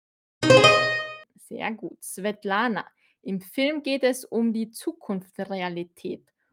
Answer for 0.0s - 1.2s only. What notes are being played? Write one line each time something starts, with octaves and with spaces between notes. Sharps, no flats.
D#4
C5
G#4
D#5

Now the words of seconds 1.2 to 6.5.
Sehr gut. Svetlana, im Film geht es um die Zukunftsrealität